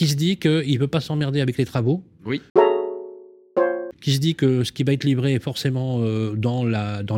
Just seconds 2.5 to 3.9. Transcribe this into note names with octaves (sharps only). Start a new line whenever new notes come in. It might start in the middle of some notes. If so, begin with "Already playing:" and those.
F#4 G#4 A4 C#5 E5 A#5
F4 C5 C#5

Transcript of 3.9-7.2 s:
qu'il se dit que ce qui va être livré est forcément euh, dans, la, dans